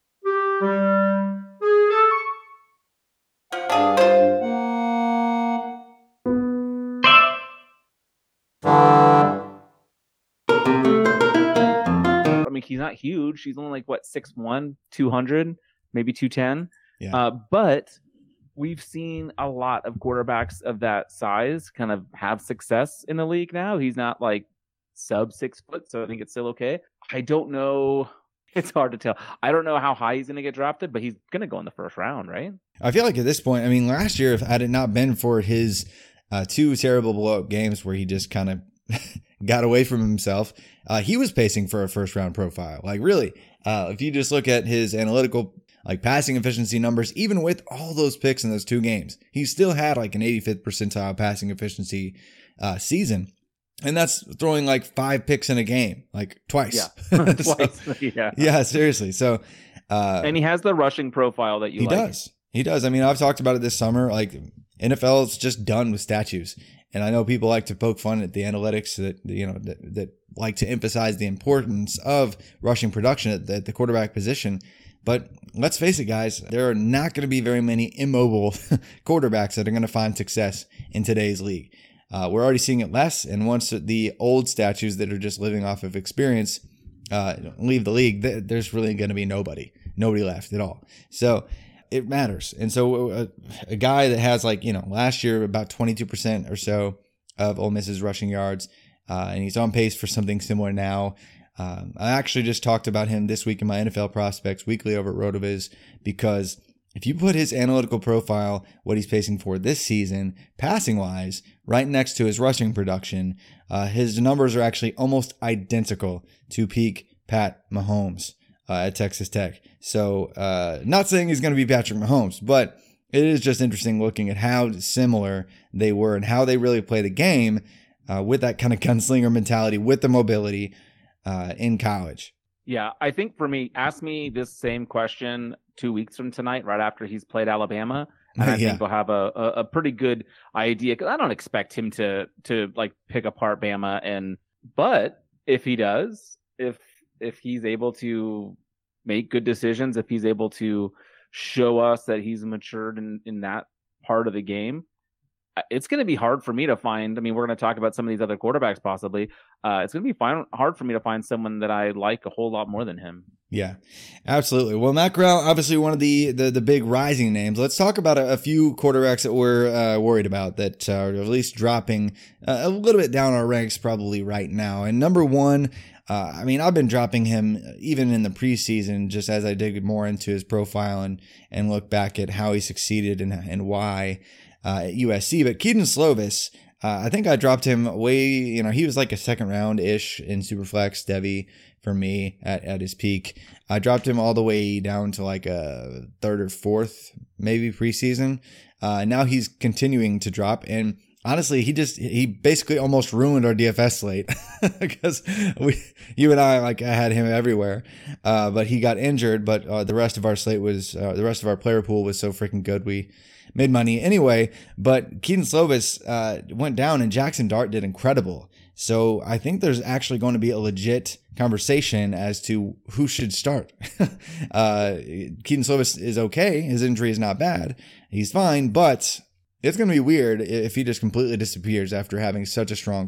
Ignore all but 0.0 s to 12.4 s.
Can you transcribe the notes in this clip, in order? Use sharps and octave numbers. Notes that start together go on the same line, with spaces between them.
G4
G3
G#4
A4
C#6
F3 F#5
G2 D4 G#4 F5
F4 C5
A#3 F#5
B3
C5 D5 E5
G2 D3 E3
A#4
C3
A3
C5
A#4
E4
A#3
F2
F4
D#3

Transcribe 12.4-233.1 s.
I mean, he's not huge. He's only like what 6'1", 200, maybe 210. Yeah. Uh, but we've seen a lot of quarterbacks of that size kind of have success in the league now. He's not like sub six foot, so I think it's still okay. I don't know. It's hard to tell. I don't know how high he's going to get drafted, but he's going to go in the first round, right? I feel like at this point, I mean, last year, if had it not been for his uh, two terrible blowout games where he just kind of got away from himself. Uh, he was pacing for a first round profile. Like really, uh, if you just look at his analytical, like passing efficiency numbers, even with all those picks in those two games, he still had like an 85th percentile passing efficiency, uh, season. And that's throwing like five picks in a game, like twice. Yeah. twice. yeah. Yeah. Seriously. So, uh, and he has the rushing profile that you he like. does. He does. I mean, I've talked about it this summer. Like NFL is just done with statues. And I know people like to poke fun at the analytics that, you know, that, that like to emphasize the importance of rushing production at the, at the quarterback position. But let's face it, guys, there are not going to be very many immobile quarterbacks that are going to find success in today's league. Uh, we're already seeing it less. And once the old statues that are just living off of experience, uh, leave the league, there's really going to be nobody, nobody left at all. So it matters. And so a, uh, a, guy that has like, you know, last year about 22% or so of Ole Miss's rushing yards, uh, and he's on pace for something similar now. Um, I actually just talked about him this week in my NFL prospects weekly over at RotoViz because if you put his analytical profile, what he's pacing for this season, passing wise, right next to his rushing production, uh, his numbers are actually almost identical to peak Pat Mahomes uh, at Texas Tech. So, uh, not saying he's going to be Patrick Mahomes, but it is just interesting looking at how similar they were and how they really play the game uh, with that kind of gunslinger mentality, with the mobility uh, in college. Yeah, I think for me, ask me this same question two weeks from tonight, right after he's played Alabama, and I Yeah. think we'll have a, a, a pretty good idea. Cause I don't expect him to to like pick apart Bama, and but if he does, if if he's able to make good decisions, if he's able to show us that he's matured in in that part of the game, it's going to be hard for me to find. I mean, we're going to talk about some of these other quarterbacks possibly. Uh, it's going to be fine, hard for me to find someone that I like a whole lot more than him. Yeah, absolutely. Well, Matt Corral, obviously one of the, the, the big rising names. Let's talk about a, a few quarterbacks that we're uh, worried about that are at least dropping uh, a little bit down our ranks probably right now. And number one, uh, I mean, I've been dropping him even in the preseason, just as I dig more into his profile and, and look back at how he succeeded and, and why uh, at USC. But Kedon Slovis, uh, I think I dropped him way, you know, he was like a second round ish in Superflex Devy for me at, at his peak. I dropped him all the way down to like a third or fourth, maybe preseason. Uh, now he's continuing to drop and honestly, he just he basically almost ruined our DFS slate because we you and I like I had him everywhere, uh, but he got injured. But uh, the rest of our slate was uh, the rest of our player pool was so freaking good we made money anyway. But Kedon Slovis uh, went down and Jackson Dart did incredible. So I think there's actually going to be a legit conversation as to who should start. uh, Kedon Slovis is okay. His injury is not bad. He's fine, but it's going to be weird if he just completely disappears after having such a strong